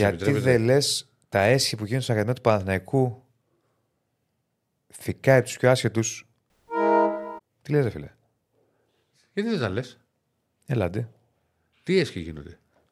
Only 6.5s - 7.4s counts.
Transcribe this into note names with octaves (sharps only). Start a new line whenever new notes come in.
G#3 E4 A#4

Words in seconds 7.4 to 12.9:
Τι λες, ρε φίλε; Γιατί δεν τα λες; Ελάτε. Τι έσχε γίνονται;